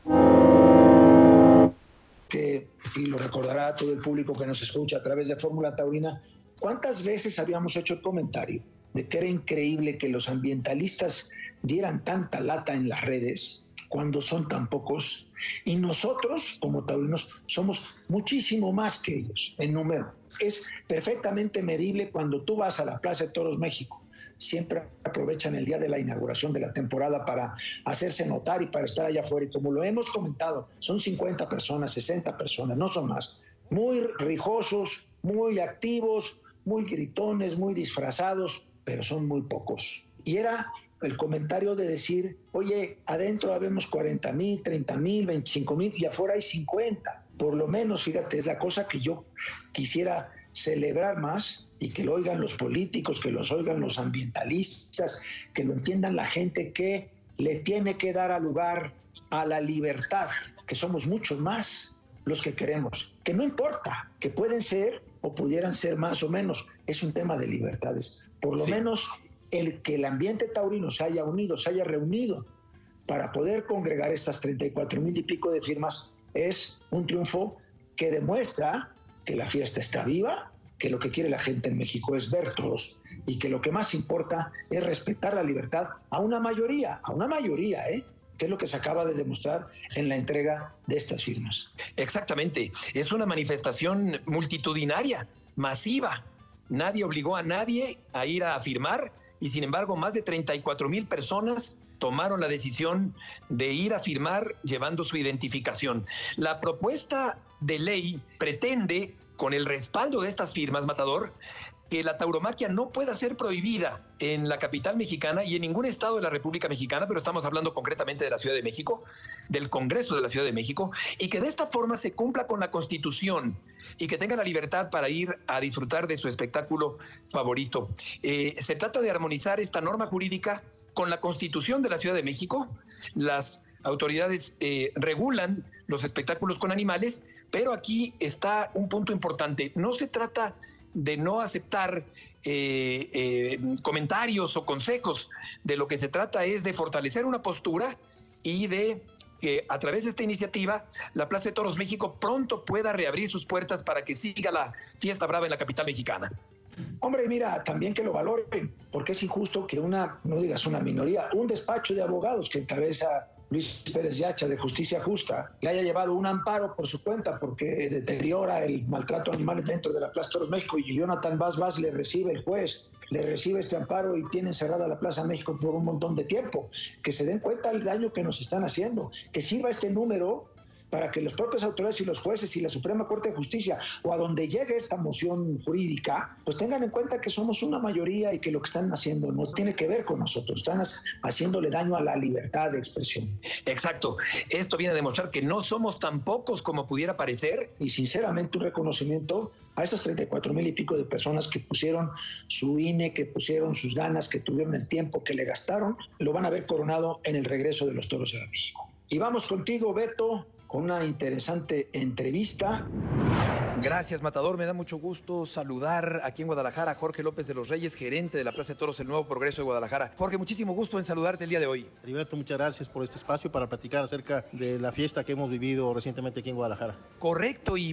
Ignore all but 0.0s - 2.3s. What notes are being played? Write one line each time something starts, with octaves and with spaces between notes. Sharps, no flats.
F2 A2 E3 C4 D#4